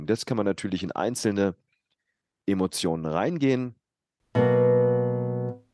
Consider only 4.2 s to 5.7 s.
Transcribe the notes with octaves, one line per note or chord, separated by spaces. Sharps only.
B2 F#3 A#3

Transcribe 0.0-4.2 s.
Und jetzt kann man natürlich in einzelne Emotionen reingehen.